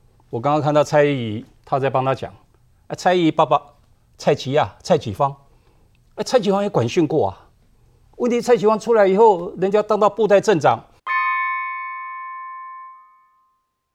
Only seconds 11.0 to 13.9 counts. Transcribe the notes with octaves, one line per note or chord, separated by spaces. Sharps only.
C6 D#6 A6 C#7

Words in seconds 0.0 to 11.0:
我刚刚看到蔡依他在帮他讲，啊，蔡依爸爸蔡奇亚、蔡启芳，蔡启芳也管训过啊。问题蔡启芳出来以后，人家当到布袋镇长，